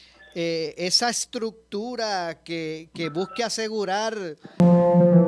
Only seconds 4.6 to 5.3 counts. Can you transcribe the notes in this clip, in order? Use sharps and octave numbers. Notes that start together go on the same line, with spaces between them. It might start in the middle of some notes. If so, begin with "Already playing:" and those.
Already playing: F3
F3
E3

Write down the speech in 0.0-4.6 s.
eh, esa estructura que, que busque asegurar